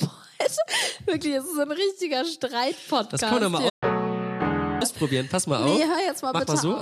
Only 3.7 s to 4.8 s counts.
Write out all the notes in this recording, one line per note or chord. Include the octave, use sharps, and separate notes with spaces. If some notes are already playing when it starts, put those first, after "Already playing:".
B2 F#3 A3
E2 D3 G#3